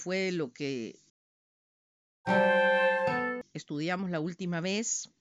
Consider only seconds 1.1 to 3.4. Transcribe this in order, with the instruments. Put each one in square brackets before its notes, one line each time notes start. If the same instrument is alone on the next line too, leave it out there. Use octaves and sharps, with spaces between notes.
[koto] F#3 G3 E5 [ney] C5 [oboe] G5 [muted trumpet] A5
[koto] B3 [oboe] A4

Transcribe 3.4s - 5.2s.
estudiamos la última vez,